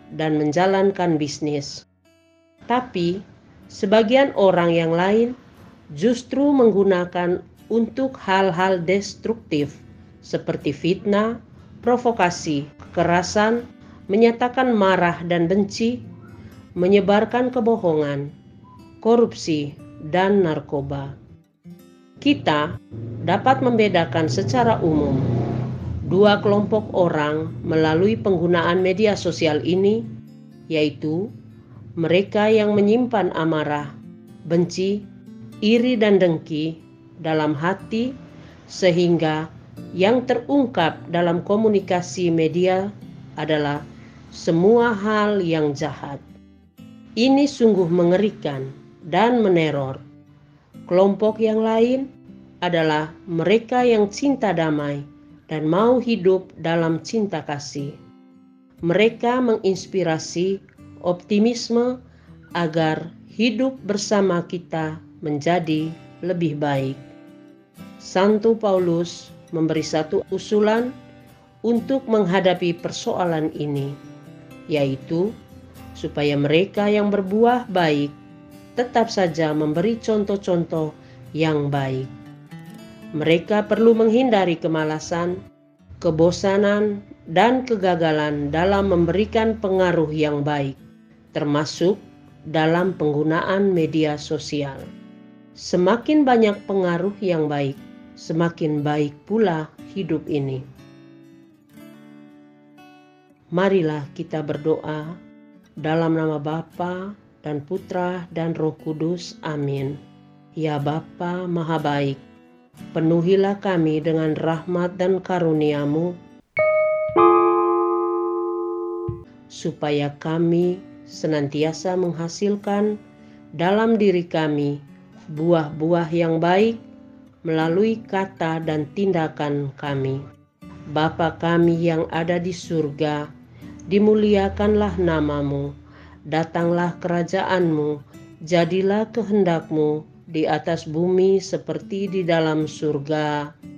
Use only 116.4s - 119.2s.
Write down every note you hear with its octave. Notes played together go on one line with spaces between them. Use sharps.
D#5 C#7
F4 A4 G#5 C6 D6 D#6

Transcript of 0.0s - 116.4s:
dan menjalankan bisnis. Tapi sebagian orang yang lain justru menggunakan untuk hal-hal destruktif seperti fitnah, provokasi, kekerasan, menyatakan marah dan benci, menyebarkan kebohongan, korupsi, dan narkoba. Kita dapat membedakan secara umum dua kelompok orang melalui penggunaan media sosial ini, yaitu mereka yang menyimpan amarah, benci, iri, dan dengki dalam hati, sehingga yang terungkap dalam komunikasi media adalah semua hal yang jahat. Ini sungguh mengerikan dan meneror. Kelompok yang lain adalah mereka yang cinta damai dan mau hidup dalam cinta kasih. Mereka menginspirasi optimisme agar hidup bersama kita menjadi lebih baik. Santo Paulus memberi satu usulan untuk menghadapi persoalan ini, yaitu supaya mereka yang berbuah baik tetap saja memberi contoh-contoh yang baik. Mereka perlu menghindari kemalasan, kebosanan, dan kegagalan dalam memberikan pengaruh yang baik, termasuk dalam penggunaan media sosial. Semakin banyak pengaruh yang baik, semakin baik pula hidup ini. Marilah kita berdoa dalam nama Bapa dan Putra dan Roh Kudus. Amin. Ya Bapa Maha Baik, Penuhilah kami dengan rahmat dan karuniamu,